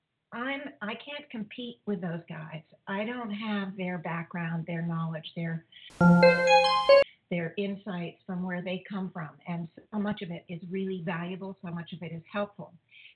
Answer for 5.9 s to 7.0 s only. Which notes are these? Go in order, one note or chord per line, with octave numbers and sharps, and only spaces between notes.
F3
C5
G#5
C6
C#5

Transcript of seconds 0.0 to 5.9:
I'm I can't compete with those guys. I don't have their background, their knowledge, their